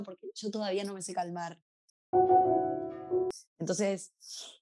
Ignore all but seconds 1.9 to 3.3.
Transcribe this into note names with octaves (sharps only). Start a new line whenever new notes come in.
F#4 F#5
F#4 F#5
E4 E5
F#4